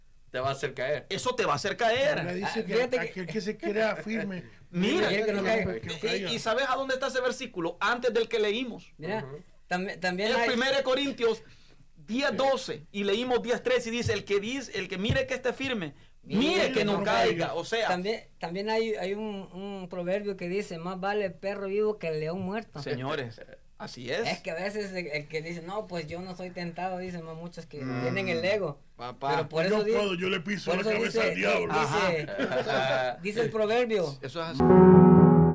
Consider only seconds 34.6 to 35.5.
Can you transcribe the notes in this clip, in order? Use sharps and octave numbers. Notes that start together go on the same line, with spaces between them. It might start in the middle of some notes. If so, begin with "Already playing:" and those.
Already playing: E2 F#4
F#3
E2
E2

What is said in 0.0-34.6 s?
Te va a hacer caer. eso te va a hacer caer. dice Ah, que aquel que se crea firme. Mira. Quiere que no caiga. que no Y, sabes a dónde está ese versículo? Antes del que leímos. Mira, también, también Es hay... 1 Corintios 10, 12 y leímos 10, 13 y dice, el que dice, el que mire que esté firme, mire, que no caiga. O sea, También, también hay, hay un, un proverbio que dice, más vale perro vivo que el león muerto. señores, Así es. Es que a veces el, el que dice, no, pues yo no soy tentado, dicen ¿no? muchos que Mm. tienen el ego. Papá. Pero por yo eso puedo, yo le piso la cabeza dice, al diablo. dice, dice el proverbio, Eso es así.